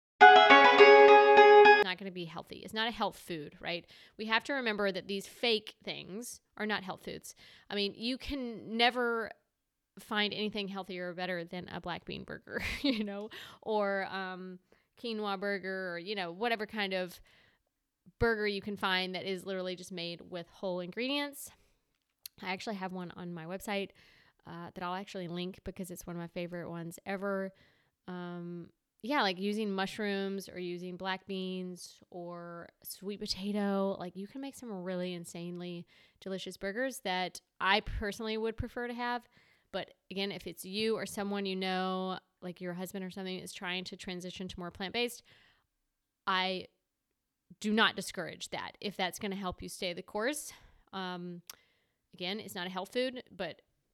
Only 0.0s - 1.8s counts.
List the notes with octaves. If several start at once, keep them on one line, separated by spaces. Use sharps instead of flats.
G#4 F#5
E5
C#4 C#5
B4
G#4 C#5
G#4
G#4
G#4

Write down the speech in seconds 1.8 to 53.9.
not going to be healthy. It's not a health food, right? We have to remember that these fake things are not health foods. I mean, you can never find anything healthier or better than a black bean burger, you know, or, um, quinoa burger or, you know, whatever kind of burger you can find that is literally just made with whole ingredients. I actually have one on my website uh, that I'll actually link because it's one of my favorite ones ever. Um, yeah, like using mushrooms or using black beans or sweet potato. Like you can make some really insanely delicious burgers that I personally would prefer to have. But again, if it's you or someone you know, like your husband or something is trying to transition to more plant based, I do not discourage that if that's going to help you stay the course. Um, again, it's not a health food, but